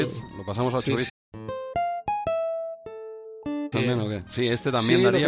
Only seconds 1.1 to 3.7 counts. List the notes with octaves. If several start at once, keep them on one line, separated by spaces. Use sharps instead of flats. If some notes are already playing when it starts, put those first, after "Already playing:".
A2
C5
F5
G#5
E5
A4
D4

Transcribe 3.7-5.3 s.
también o qué? Sí, este también sí, daría.